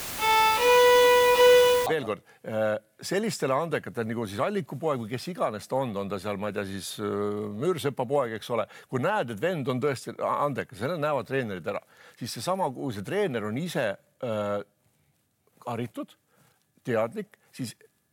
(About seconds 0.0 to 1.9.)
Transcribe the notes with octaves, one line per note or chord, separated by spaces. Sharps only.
A4
B4
B4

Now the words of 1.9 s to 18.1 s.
veel kord, äh, sellistele andekatel nagu siis Alliku poeg või kes iganes ta on, on ta seal, ma ei tea, siis äh, Müürsepa poeg, eks ole, kui näed, et vend on tõesti andekas, selle näevad treenerid ära, siis seesama, kui see treener on ise äh, haritud teadlik, siis